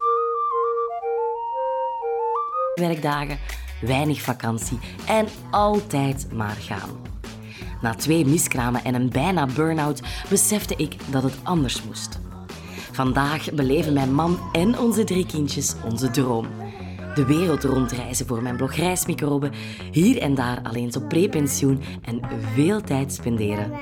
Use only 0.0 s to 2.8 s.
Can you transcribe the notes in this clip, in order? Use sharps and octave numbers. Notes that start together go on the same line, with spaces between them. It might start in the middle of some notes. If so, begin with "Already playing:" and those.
A#4 D6
D#6
D6
A#4 C6
D6
D6
F5
A#4 G5
A5
A#5
C5
A#4 G5
A5
D6
C5 D#6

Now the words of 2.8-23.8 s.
werkdagen, weinig vakantie en altijd maar gaan. Na twee miskramen en een bijna burn-out besefte ik dat het anders moest. Vandaag beleven mijn man en onze drie kindjes onze droom. De wereld rondreizen voor mijn blog Reismicroben, hier en daar alleen op prepensioen en veel tijd spenderen